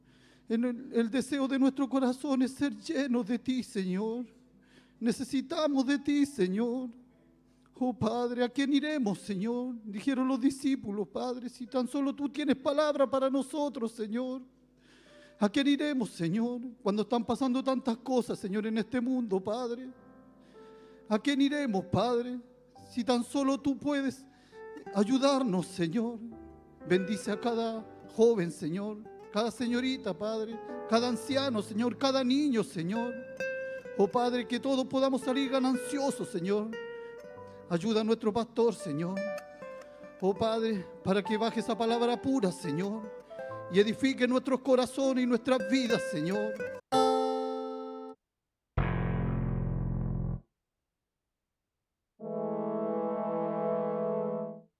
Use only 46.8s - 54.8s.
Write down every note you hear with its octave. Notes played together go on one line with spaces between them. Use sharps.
C4 A4
F1 A2
E3 G#3 A3